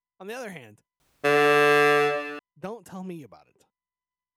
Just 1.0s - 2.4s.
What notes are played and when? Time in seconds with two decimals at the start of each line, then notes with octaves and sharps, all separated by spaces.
1.25 D3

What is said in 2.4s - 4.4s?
don't tell me about it.